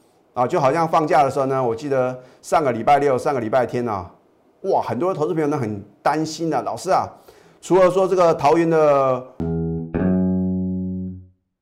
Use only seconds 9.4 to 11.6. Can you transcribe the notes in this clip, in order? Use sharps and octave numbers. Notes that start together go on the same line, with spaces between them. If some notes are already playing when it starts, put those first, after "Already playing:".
Already playing: E2
E2
F#2